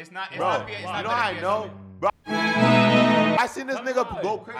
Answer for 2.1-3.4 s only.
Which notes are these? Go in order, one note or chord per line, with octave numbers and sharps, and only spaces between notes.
E3 A3 E4 G#5
B2 G#3 B3 D#4 E5
E3 A3 D#4 D#5